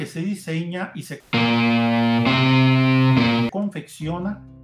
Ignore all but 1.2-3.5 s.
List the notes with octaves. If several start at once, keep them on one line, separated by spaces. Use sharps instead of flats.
A#2 A#3
C3 C4
A#2 A#3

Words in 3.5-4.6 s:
confecciona